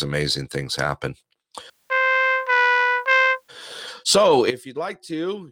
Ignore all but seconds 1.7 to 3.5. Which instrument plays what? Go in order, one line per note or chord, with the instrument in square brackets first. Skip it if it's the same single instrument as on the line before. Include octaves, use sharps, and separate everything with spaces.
[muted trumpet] C5
B4
C5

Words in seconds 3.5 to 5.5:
So, if you'd like to,